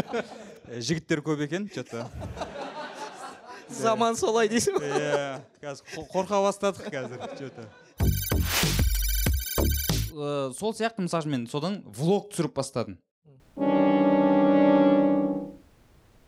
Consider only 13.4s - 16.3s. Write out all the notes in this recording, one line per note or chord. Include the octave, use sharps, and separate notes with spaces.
D#3 E3 G3 C#4 D4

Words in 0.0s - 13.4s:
Жігіттер көп екен че то заман солай дейсің ғой иә қазір қо- қорқа бастадық қазір че то сол сияқты мысалы үшін мен содан влог түсіріп бастадым.